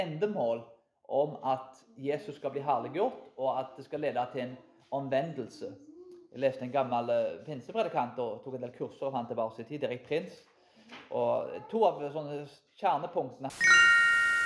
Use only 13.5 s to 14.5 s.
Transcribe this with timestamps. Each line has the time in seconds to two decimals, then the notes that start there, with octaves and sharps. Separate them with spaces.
13.61 A#6
13.64 C#7
13.67 F#6
13.71 F6
13.74 F7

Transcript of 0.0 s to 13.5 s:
endemål om at Jesus skal bli herliggjort, og at det skal lede til en omvendelse. Jeg leste en gammel eh, pinsepredikant og tok en del kurser av han tilbake i tid, Erik Prins. Og To av kjernepunktene